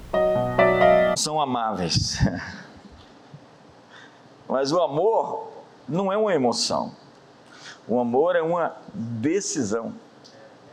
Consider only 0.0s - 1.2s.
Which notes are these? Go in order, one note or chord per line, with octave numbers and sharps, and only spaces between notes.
F#3 D#5
B2
F#3 D5 E5
F#3 D#5 F5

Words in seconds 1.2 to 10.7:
são amáveis. Mas o amor não é uma emoção. O amor é uma decisão.